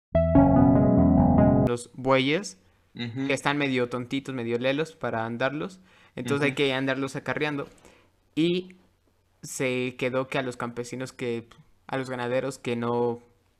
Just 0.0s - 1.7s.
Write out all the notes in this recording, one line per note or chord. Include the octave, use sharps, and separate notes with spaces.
E2 E5
F#1 C#4
B2 B3
F#3 G#3
E2
F#1
B2 G#3